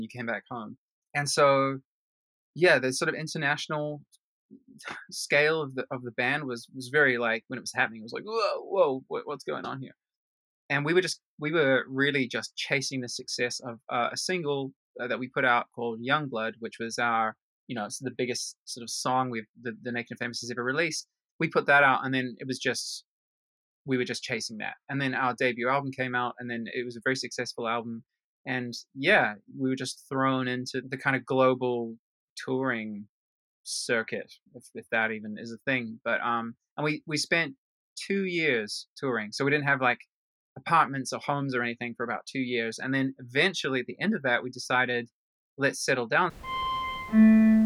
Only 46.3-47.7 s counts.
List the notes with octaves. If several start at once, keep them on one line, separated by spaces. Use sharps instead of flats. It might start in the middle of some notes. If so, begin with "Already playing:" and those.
C6
A3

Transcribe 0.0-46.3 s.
you came back home. And so yeah, the sort of international scale of the of the band was was very like when it was happening, it was like whoa, whoa, what, what's going on here? And we were just we were really just chasing the success of uh, a single uh, that we put out called Young Blood, which was our you know it's the biggest sort of song we've the, the Naked and Famous has ever released. We put that out, and then it was just we were just chasing that. And then our debut album came out, and then it was a very successful album. And yeah, we were just thrown into the kind of global touring circuit, if, if that even is a thing. But um, and we we spent two years touring, so we didn't have like apartments or homes or anything for about two years, and then eventually at the end of that, we decided let's settle down